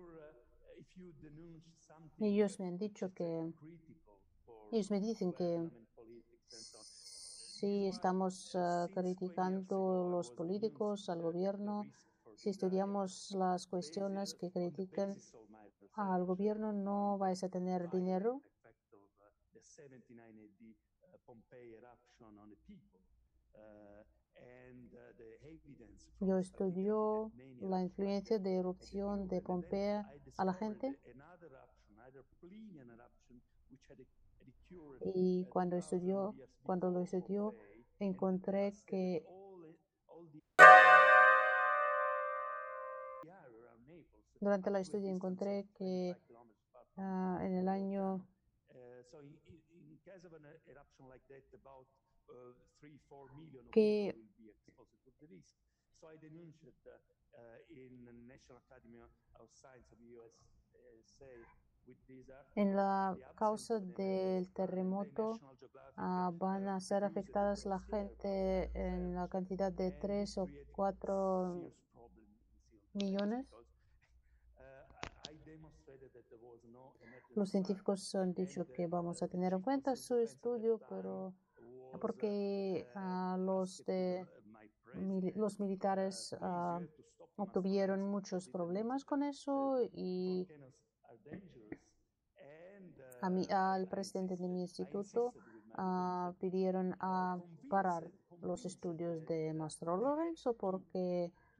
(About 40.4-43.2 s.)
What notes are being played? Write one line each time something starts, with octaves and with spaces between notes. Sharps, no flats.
C5 D5 D#5 F#5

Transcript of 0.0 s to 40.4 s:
Ellos me han dicho que, ellos me dicen que si estamos uh, criticando los políticos, al gobierno, si estudiamos las cuestiones que critican al gobierno, no vais a tener dinero. Yo estudio la influencia de erupción de Pompeya a la gente y cuando estudió, cuando lo estudió, encontré que